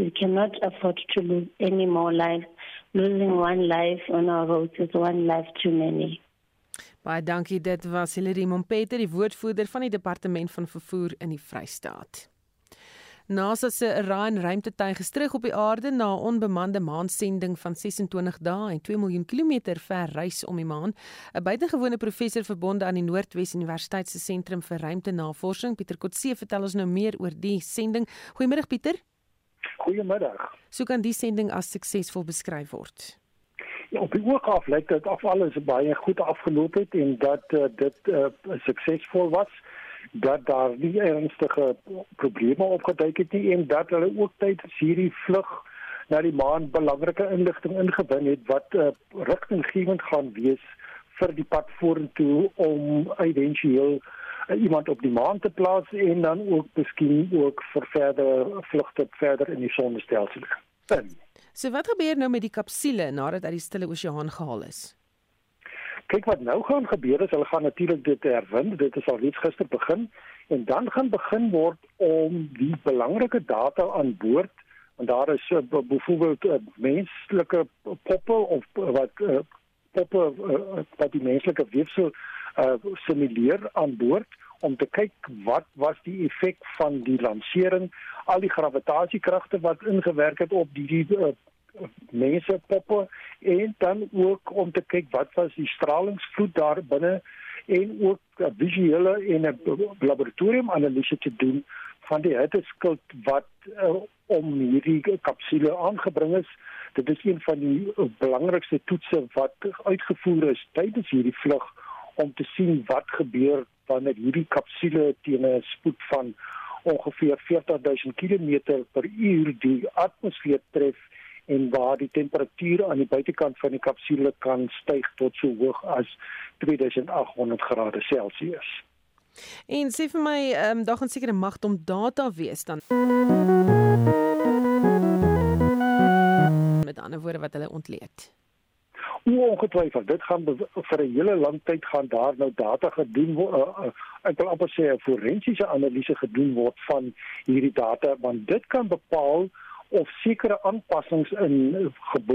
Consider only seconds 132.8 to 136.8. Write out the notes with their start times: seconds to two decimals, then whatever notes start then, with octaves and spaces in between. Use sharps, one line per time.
132.91 B3 B4
133.10 B4
133.29 F#3 D#4
133.48 F#4
133.68 A#2 G#4
134.06 D#4 A#4
134.40 B4
134.45 B3 A#4
134.64 B4
134.83 F#3 G#4
135.02 E4
135.22 E2 G#4
135.36 B4
135.41 A#4
135.60 B3 B4
135.80 F#5
135.99 F#3
136.38 D#3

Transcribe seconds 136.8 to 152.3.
met ander woorde wat hulle ontleed. Ongetwyfeld, dit gaan vir 'n hele lang tyd gaan daar nou data gedoen word. Uh, uh, ek wil amper sê 'n forensiese analise gedoen word van hierdie data want dit kan bepaal of sekere aanpassings in